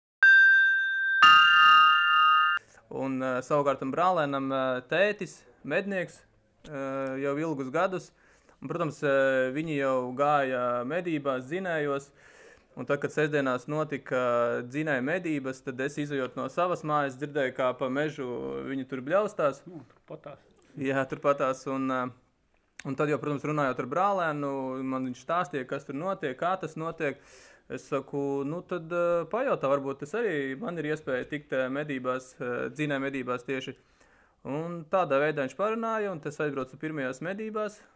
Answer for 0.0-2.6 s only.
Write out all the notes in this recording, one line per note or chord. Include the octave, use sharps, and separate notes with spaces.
G6
D#6 F6 A6 F7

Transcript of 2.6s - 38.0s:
Un savukārt tam brālēnam tētis, mednieks, jau ilgus gadus. Un, protams, uh, viņi jau gāja medībās, zinējos. Un tad, kad sestdienās notika dzinēja medības, tad es izjūtu no savas mājas, dzirdēju, kā pa mežu viņi tur bļaustās. Nu, patās. Jā, turpatās. Un, uh, un tad, jau, protams, runājot ar brālēnu, man viņš stāstīja, kas tur notiek, kā tas notiek. Es saku, nu tad uh, pajautā, varbūt tas arī man ir iespēja tikt medībās, uh, dzinēja medībās tieši. Un tādā veidā viņš parunāja, un tas aizbrauca pirmajās medībās.